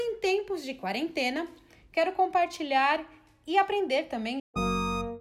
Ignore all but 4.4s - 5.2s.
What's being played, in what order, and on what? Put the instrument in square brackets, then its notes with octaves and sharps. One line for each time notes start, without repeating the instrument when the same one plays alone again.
[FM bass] F#1 [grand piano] F#2 [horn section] A#3 [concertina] D#6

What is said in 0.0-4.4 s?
em tempos de quarentena, quero compartilhar e aprender também